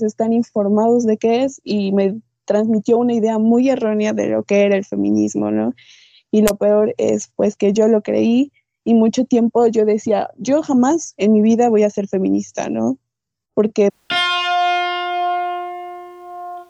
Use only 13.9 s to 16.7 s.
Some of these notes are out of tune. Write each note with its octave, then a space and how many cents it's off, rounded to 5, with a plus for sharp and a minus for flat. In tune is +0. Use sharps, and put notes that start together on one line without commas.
F4 +25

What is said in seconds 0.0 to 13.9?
están informados de qué es y me transmitió una idea muy errónea de lo que era el feminismo, ¿no? Y lo peor es pues que yo lo creí y mucho tiempo yo decía, yo jamás en mi vida voy a ser feminista, ¿no? Porque